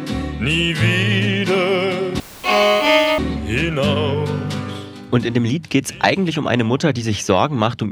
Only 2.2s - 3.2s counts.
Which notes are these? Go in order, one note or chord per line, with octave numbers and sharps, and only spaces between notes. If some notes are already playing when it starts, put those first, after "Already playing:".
G#3 F#4
D4 D#4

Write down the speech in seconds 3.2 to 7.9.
hinaus. Und in dem Lied geht es eigentlich um eine Mutter, die sich Sorgen macht um